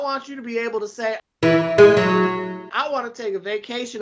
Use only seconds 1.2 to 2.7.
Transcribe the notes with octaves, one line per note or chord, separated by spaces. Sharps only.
E3
G#3
F#3